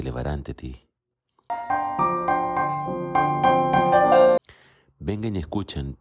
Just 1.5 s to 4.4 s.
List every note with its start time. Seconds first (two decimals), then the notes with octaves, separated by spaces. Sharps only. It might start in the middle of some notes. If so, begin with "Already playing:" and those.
Already playing: F5 A#5
1.70 D4 G5 C6
1.98 F3 A#5 D6
2.28 D4 G5 C6
2.56 D3 G5 C6
2.86 F3 C4
3.15 D3 G5 C6
3.44 F3 C4 G5 C6
3.73 F3 G5 C6
3.92 D5 G5
4.03 A#3 D4
4.12 C5 F5